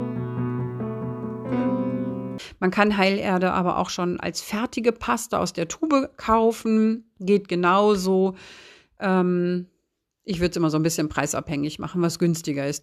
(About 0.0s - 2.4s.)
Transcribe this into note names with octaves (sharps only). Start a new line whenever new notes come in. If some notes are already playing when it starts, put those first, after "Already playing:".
Already playing: B2 A3 B3
B2
B2
B2
A3
B2
A3
B2 C4
B3
C4
G3
B2
B3